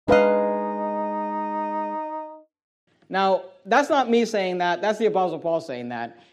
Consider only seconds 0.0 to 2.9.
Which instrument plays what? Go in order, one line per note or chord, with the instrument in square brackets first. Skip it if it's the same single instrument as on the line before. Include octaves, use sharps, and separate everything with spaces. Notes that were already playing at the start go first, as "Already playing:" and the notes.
[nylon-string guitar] G#3 D#5 [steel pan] D4 B4 F5 [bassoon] D#4